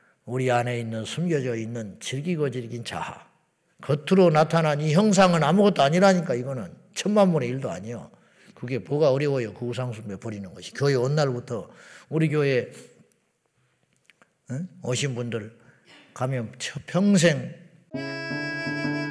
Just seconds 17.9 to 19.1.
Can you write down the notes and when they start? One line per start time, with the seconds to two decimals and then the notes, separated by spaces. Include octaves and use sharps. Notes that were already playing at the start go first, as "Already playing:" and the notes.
17.93 C#3 E4
18.30 D3
18.66 D3
18.84 D3